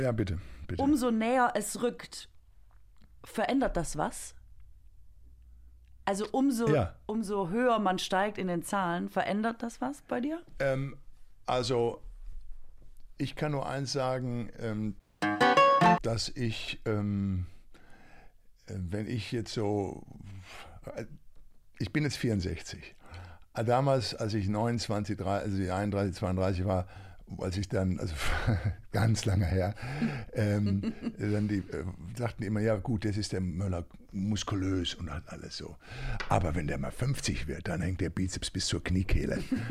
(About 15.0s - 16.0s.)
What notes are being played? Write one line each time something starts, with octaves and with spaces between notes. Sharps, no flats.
G#2
B3 C#4 G4
C#5
F3 A3 A5